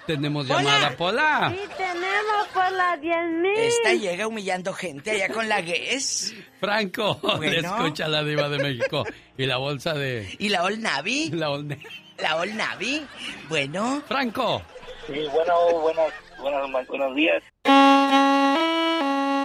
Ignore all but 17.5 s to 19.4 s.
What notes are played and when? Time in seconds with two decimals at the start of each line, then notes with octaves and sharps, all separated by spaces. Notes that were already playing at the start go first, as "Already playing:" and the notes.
17.65 C#4
18.11 C#4
18.56 E4
19.01 C#4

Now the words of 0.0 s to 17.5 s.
Tenemos llamada, Pola. Sí, tenemos por las 10 mil. Esta llega humillando gente allá con la Guess. Franco, le Bueno. escucha la diva de México. Y la bolsa de... ¿Y la Old Navy? La Old La Old Navy. Bueno. Franco. Sí, bueno, buenos, buenos, buenos días.